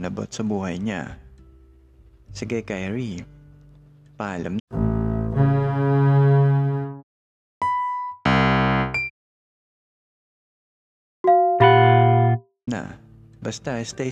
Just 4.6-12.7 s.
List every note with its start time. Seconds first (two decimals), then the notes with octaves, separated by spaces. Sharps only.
4.72 A1
5.35 C#3
7.62 B5
8.25 C2
8.94 D7
11.24 F#4 F5
11.60 A#2 F4 G4 F5 F#5 B5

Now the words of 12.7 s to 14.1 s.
na. Basta stay